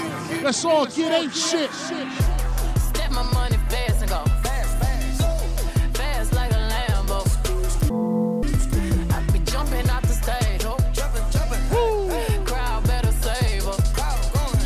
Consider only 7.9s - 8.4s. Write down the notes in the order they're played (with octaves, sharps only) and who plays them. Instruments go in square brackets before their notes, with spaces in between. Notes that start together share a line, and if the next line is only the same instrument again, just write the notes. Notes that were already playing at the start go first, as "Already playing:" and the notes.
Already playing: [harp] C3 F3 A3 B4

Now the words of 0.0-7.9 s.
Let's all get ape shit. Step my money fast and go. Fast, fast. Fast like a Lambo.